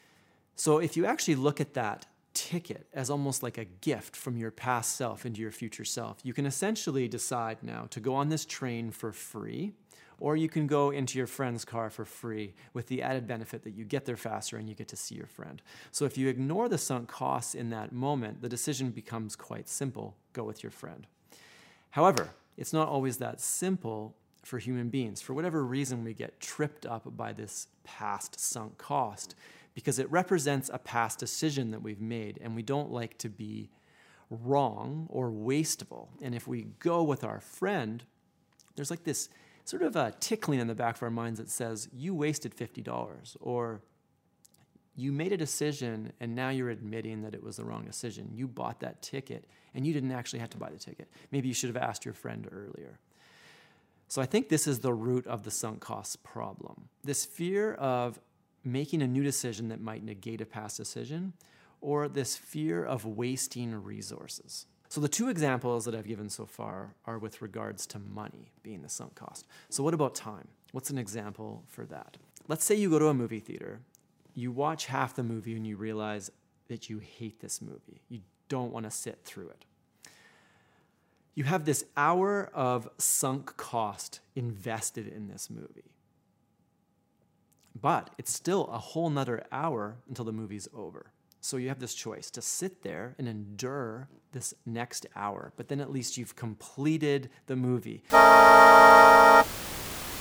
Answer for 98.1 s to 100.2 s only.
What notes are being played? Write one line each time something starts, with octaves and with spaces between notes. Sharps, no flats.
A3 C#4 A#4 D#5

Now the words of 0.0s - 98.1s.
So if you actually look at that ticket as almost like a gift from your past self into your future self. You can essentially decide now to go on this train for free, or you can go into your friend's car for free with the added benefit that you get there faster and you get to see your friend. So if you ignore the sunk costs in that moment, the decision becomes quite simple go with your friend. However, it's not always that simple for human beings. For whatever reason, we get tripped up by this past sunk cost because it represents a past decision that we've made, and we don't like to be wrong or wasteful. And if we go with our friend, there's like this sort of a tickling in the back of our minds that says, You wasted $50, or you made a decision and now you're admitting that it was the wrong decision. You bought that ticket and you didn't actually have to buy the ticket. Maybe you should have asked your friend earlier. So I think this is the root of the sunk cost problem. This fear of making a new decision that might negate a past decision, or this fear of wasting resources. So the two examples that I've given so far are with regards to money being the sunk cost. So what about time? What's an example for that? Let's say you go to a movie theater, you watch half the movie and you realize that you hate this movie. You don't want to sit through it you have this hour of sunk cost invested in this movie. But it's still a whole nother hour until the movie's over. So you have this choice to sit there and endure this next hour, but then at least you've completed the movie.